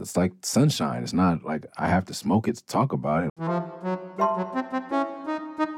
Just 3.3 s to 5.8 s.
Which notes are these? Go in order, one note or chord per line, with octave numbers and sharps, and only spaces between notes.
E3
F3 G4 B4 E5 A5 C6
F#3
G3 G4 B4 E5 A5 C6
F#3
C4
C4
C#4 E4 G#4 B4 E5
D#4
D#4